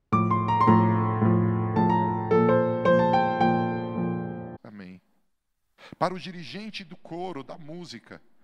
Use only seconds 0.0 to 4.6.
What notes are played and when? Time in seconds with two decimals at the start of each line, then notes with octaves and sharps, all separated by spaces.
0.12 A2 F3 D6
0.31 C6
0.48 A#5
0.61 C6
0.67 A2 F3 A#5
1.21 A2 F3
1.76 A2 F3 A5
1.89 A#5
2.31 A#2 F3 A4
2.49 C5
2.85 A#2 F3 C5
2.99 A5
3.13 G5
3.40 A#2 F3 G5
3.95 A#2 F3